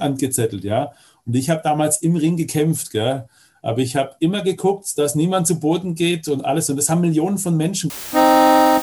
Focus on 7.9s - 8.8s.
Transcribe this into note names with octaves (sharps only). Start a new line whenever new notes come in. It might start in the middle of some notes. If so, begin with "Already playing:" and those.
C4 D#4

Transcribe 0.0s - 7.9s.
angezettelt, ja. Und ich habe damals im Ring gekämpft, gell. Aber ich habe immer geguckt, dass niemand zu Boden geht und alles. Und das haben Millionen von Menschen